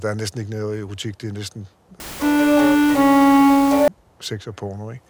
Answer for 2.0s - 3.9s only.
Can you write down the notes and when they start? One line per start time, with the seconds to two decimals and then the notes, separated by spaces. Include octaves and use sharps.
2.21 E3 D4
2.39 D3
2.59 C#3
2.89 B2
2.95 C#3 C#4
3.71 D3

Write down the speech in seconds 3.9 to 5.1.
sex og porno, ikke?